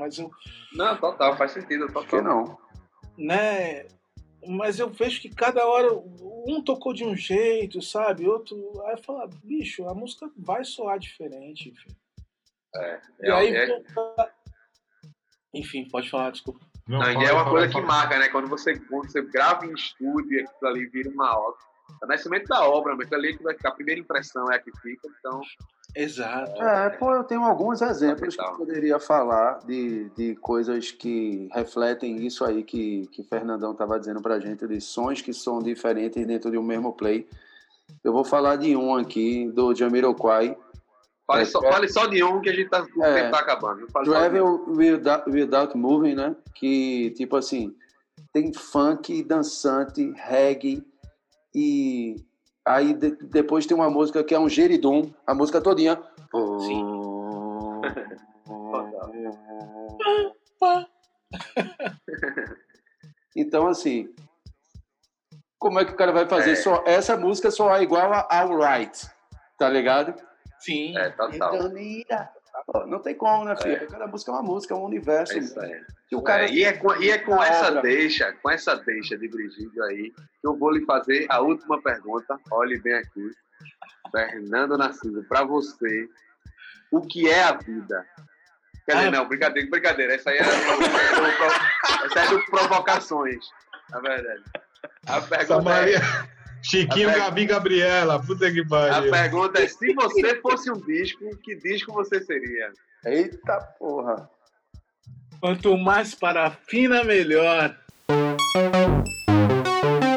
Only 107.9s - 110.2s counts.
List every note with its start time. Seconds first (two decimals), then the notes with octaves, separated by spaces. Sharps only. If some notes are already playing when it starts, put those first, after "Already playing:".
108.09 D3
108.39 C#6
108.55 F#3
108.73 F#3
108.87 G1
109.06 E7
109.28 G#2
109.49 C3
109.65 F#4
109.83 D3
110.02 C4